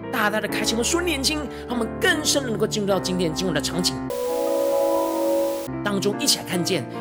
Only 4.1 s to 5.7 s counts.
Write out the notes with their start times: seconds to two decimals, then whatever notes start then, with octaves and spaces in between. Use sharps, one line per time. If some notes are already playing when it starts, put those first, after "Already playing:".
Already playing: B3 C#5
4.25 C#4 E4
4.46 F#3 D#5
4.69 C#4 E4
4.92 F#3
5.13 A#3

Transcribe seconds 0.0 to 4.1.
大大的开启我们属灵眼睛，让我们更深的能够进入到今天经文的场景